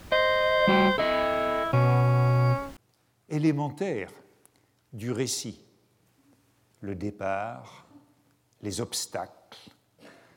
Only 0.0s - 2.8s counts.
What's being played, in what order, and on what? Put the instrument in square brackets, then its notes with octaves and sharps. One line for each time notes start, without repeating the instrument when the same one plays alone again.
[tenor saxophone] C5 [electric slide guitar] D#5
[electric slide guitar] G3 F#4 G5
[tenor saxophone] E4 [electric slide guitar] A4 D#5
[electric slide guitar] B2 [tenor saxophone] C#4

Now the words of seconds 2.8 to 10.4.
élémentaire du récit, le départ, les obstacles,